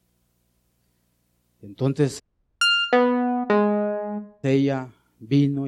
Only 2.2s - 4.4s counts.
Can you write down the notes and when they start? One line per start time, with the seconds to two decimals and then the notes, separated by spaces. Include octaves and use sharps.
2.61 F6
2.93 B3
3.50 G#3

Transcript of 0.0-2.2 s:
Entonces